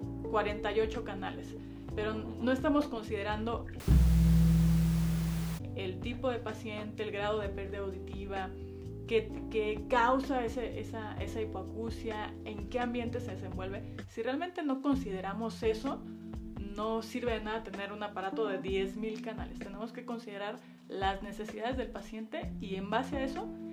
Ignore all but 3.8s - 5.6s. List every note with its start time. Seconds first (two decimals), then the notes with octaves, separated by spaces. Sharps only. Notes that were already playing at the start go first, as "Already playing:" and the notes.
3.88 B1 E3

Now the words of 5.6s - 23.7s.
el tipo de paciente, el grado de pérdida auditiva, qué, causa ese, esa, esa hipoacusia, en qué ambiente se desenvuelve. Si realmente no consideramos eso, no sirve de nada tener un aparato de 10.000 canales. Tenemos que considerar las necesidades del paciente y en base a eso